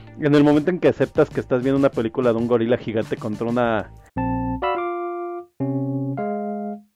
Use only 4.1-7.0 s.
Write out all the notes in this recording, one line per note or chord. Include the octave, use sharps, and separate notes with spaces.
A#1 C4 A5
F#4 D5 F5 B5 E6
F4 F5 D6
C3 C#4
G#3 F5